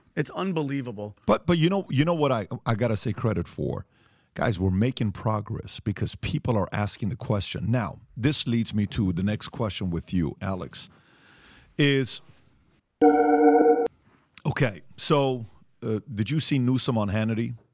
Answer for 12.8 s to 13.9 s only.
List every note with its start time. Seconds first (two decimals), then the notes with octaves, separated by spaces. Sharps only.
13.02 D4 A#4 F#5